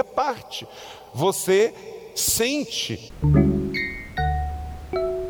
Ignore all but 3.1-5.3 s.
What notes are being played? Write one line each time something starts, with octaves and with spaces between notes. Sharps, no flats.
D2 D3
G3 G#3 C#4 E4 F#4
A#6 C7 C#7
D2 F#5 A#6
F#4 E5